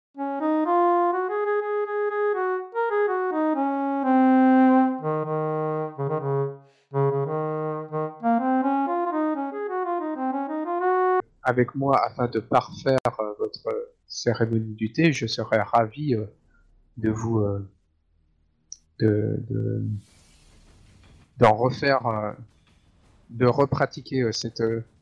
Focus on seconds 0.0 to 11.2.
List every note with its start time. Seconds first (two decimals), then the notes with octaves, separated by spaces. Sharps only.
0.17 C#4
0.41 D#4
0.66 F4
1.13 F#4
1.30 G#4
1.46 G#4
1.62 G#4
1.86 G#4
2.10 G#4
2.35 F#4
2.75 A#4
2.91 G#4
3.08 F#4
3.32 D#4
3.56 C#4
4.04 C4
5.01 D#3
5.25 D#3
5.98 C#3
6.09 D#3
6.20 C#3
6.94 C#3
7.11 C#3
7.26 D#3
7.91 D#3
8.23 A#3
8.40 C4
8.63 C#4
8.88 F4
9.06 F4
9.12 D#4
9.36 C#4
9.52 G#4
9.68 F#4
9.85 F4
10.00 D#4
10.16 C4
10.32 C#4
10.49 D#4
10.66 F4
10.81 F#4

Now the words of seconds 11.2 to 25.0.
avec moi afin de parfaire votre cérémonie du thé, je serais ravi de vous de, de- d'en refaire, de repratiquer cette